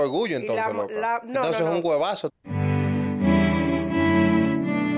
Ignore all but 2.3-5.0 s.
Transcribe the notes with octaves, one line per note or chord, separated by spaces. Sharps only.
G2 D3 G3 B3
E2 D3 G3 C#4 E4
F#2 D3 A3 C#4 E4
B2 F#3 A3 D4